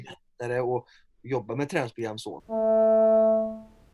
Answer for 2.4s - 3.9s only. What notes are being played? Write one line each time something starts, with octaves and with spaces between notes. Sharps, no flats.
A3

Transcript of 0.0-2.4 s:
lättare att jobba med träningsprogram så.